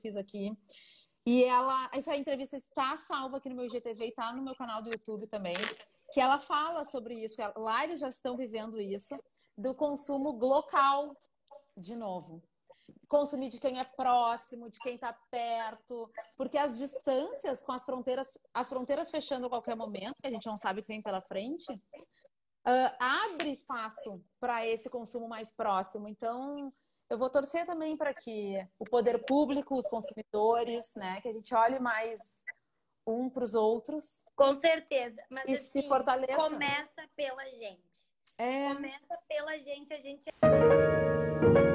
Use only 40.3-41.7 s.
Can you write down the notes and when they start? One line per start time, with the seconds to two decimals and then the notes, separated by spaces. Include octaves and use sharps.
40.43 F1 D#2 D#3 D#5
40.52 C#5
40.61 A#4
40.70 C#5
41.42 D#2 C#3 F3 A#4
41.55 C#5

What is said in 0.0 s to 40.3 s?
fiz aqui. E ela, essa entrevista está salva aqui no meu IGTV e está no meu canal do YouTube também que ela fala sobre isso. Lá eles já estão vivendo isso, do consumo local, de novo. Consumir de quem é próximo, de quem está perto, porque as distâncias com as fronteiras, as fronteiras fechando a qualquer momento, que a gente não sabe o que vem pela frente, uh, abre espaço para esse consumo mais próximo. Então, eu vou torcer também para que o poder público, os consumidores, né, que a gente olhe mais um para os outros. Com certeza. Mas e assim, se fortaleça. Começa pela gente. É... Começa pela gente, a gente